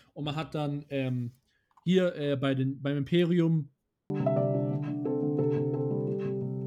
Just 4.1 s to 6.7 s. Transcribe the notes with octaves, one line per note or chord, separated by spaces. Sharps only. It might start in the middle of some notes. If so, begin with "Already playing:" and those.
Already playing: D3 G3
C3
E5
C3 D5
D4
D3
D3
C4 A4
D3
C3 A4
C3
C4 A4
G3
G3
C3
C3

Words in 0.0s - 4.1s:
und man hat dann ähm, hier äh, bei den, beim Imperium